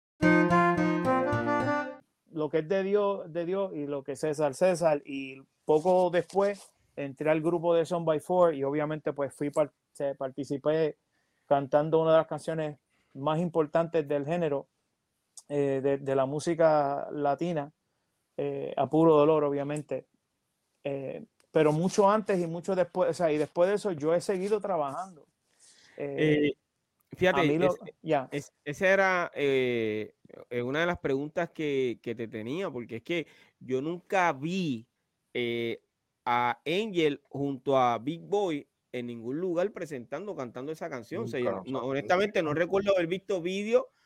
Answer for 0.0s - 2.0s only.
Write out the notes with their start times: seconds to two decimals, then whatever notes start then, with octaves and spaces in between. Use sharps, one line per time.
0.22 F3 D#4
0.50 F3 F4
0.77 F3 D#4
1.05 A#2 C4
1.26 D4
1.33 A#2
1.46 D4
1.60 C4
1.66 D4